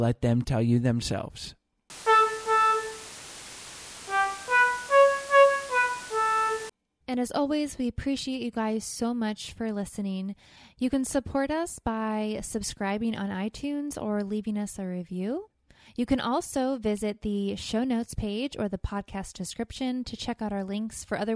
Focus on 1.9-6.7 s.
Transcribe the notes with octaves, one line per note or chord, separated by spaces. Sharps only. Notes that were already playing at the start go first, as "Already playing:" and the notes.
A4
A4
G4
B4
C#5
C#5
B4
A4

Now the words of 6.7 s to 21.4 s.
And as always, we appreciate you guys so much for listening. You can support us by subscribing on iTunes or leaving us a review. You can also visit the show notes page or the podcast description to check out our links for other